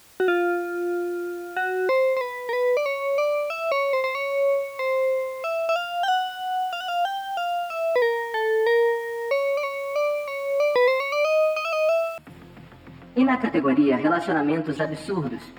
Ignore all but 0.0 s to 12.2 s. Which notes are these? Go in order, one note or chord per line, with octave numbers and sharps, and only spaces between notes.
F#4
F4
F#4
C5
C5
B4
A#4
B4
D5
C#5
D5
E5
C#5
C5
C5
C#5
C5
E5
E5
F5
G5
F#5
F5
F#5
F5
G5
F5
E5
B4
A#4
A4
A#4
C#5
D5
C#5
D5
C#5
D5
B4
C5
C#5
D5
D#5
D#5
E5
D#5
E5